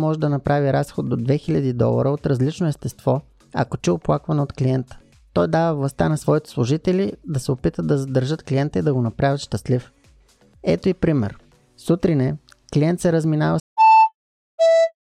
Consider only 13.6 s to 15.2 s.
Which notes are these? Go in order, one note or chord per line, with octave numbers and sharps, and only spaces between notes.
A5
E5